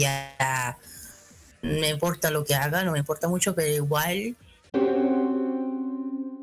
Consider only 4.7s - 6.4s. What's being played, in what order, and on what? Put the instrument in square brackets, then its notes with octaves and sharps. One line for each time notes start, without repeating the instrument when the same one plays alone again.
[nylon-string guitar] C4 C#4 F#4 G4 C5 C#5